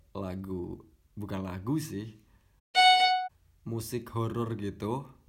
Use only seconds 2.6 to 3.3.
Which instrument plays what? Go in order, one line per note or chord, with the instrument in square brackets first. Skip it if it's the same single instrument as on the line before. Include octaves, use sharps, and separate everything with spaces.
[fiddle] F#5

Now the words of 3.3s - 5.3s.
musik horror gitu